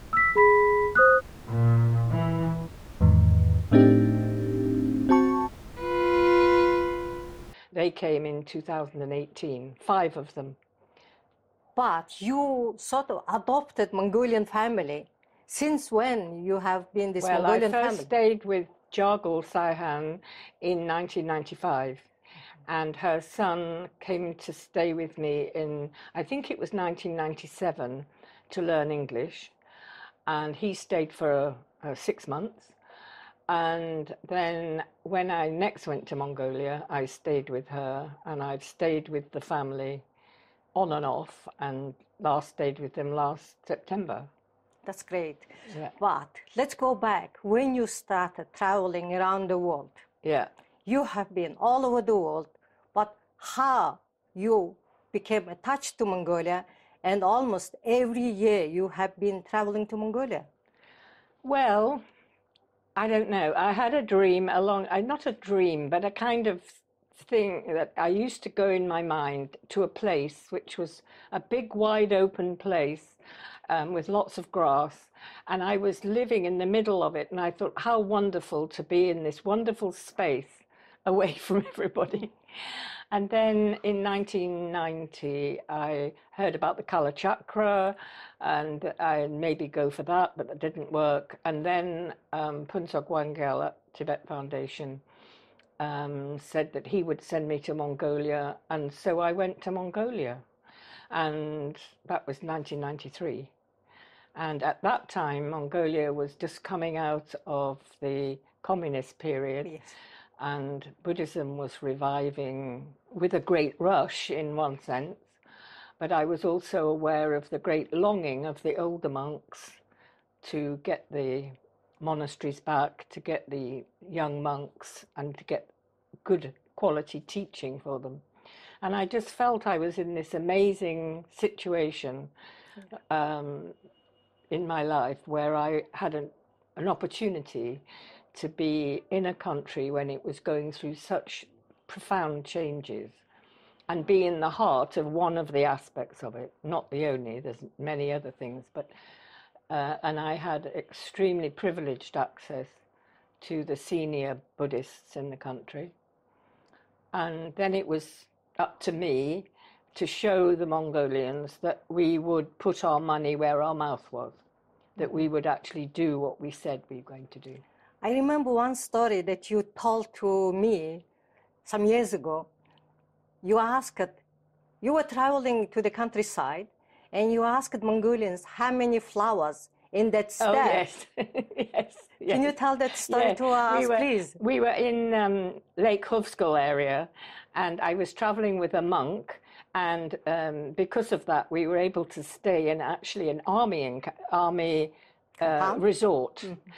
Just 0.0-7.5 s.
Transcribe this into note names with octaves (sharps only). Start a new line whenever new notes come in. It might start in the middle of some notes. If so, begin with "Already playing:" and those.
E6 B6
G#4 B5 B6
C5 D#6 F#6
A#2
E3
E2 G#2 D#3
A2 A3 C4 D4 D#4 G4
C4 F#4 A5 C#6
F4 B4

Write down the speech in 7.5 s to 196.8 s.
they came in 2018, five of them. But you sort of adopted Mongolian family. Since when you have been this Well, Mongolian I first family? stayed with Jargal Saihan in 1995, and her son came to stay with me in, I think it was 1997, to learn English. And he stayed for uh, six months. And then when I next went to Mongolia, I stayed with her, and I've stayed with the family on and off, and last stayed with them last September. That's great. Yeah. But let's go back. When you started traveling around the world, Yeah. you have been all over the world, but how you became attached to Mongolia and almost every year you have been traveling to Mongolia. Well, I don't know. I had a dream along, uh, not a dream, but a kind of thing that I used to go in my mind to a place which was a big, wide open place um, with lots of grass. And I was living in the middle of it. And I thought, how wonderful to be in this wonderful space away from everybody. And then in 1990, I heard about the Kalachakra and I maybe go for that, but that didn't work. And then um, Phuntsog Wangyal at Tibet Foundation um, said that he would send me to Mongolia. And so I went to Mongolia. And that was 1993. And at that time, Mongolia was just coming out of the communist period Yes. and Buddhism was reviving with a great rush in one sense. But I was also aware of the great longing of the older monks to get the monasteries back, to get the young monks, and to get good quality teaching for them. And I just felt I was in this amazing situation um, in my life where I had an, an opportunity to be in a country when it was going through such profound changes and be in the heart of one of the aspects of it, not the only, there's many other things, but uh, and I had extremely privileged access to the senior Buddhists in the country. And then it was up to me to show the Mongolians that we would put our money where our mouth was, that we would actually do what we said we were going to do. I remember one story that you told to me some years ago. You asked, you were traveling to the countryside and you asked Mongolians how many flowers in that steppe. Oh yes, yes. Can you tell that story Yeah, to us, we were, please? We were in um, Lake Hovsgol area, and I was traveling with a monk, and um, because of that, we were able to stay in actually an army in, army uh, resort,